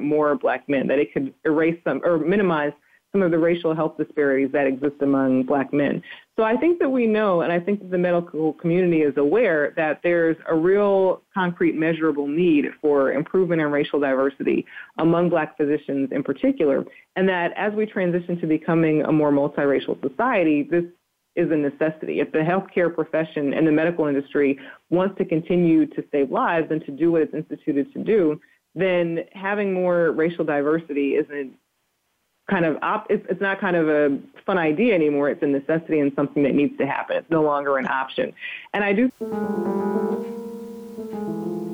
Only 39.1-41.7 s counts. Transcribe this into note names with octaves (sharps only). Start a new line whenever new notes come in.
A3
G#3
G3
F3
G3
G#3
A3
A#3
A3
G#3
E3
F3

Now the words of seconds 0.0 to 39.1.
more black men, that it could erase some or minimize some of the racial health disparities that exist among black men. So I think that we know, and I think that the medical community is aware that there's a real concrete measurable need for improvement in racial diversity among black physicians in particular, and that as we transition to becoming a more multiracial society, this is a necessity. If the healthcare profession and the medical industry wants to continue to save lives and to do what it's instituted to do, then having more racial diversity isn't kind of op- it's, it's not kind of a fun idea anymore. It's a necessity and something that needs to happen. It's no longer an option. And I do